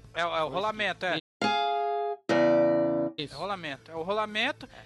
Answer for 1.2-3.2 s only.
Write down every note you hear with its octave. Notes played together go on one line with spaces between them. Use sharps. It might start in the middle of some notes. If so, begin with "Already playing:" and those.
G#4 F5
E2 C#3 D5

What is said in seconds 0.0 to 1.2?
É, o- é o rolamento, é.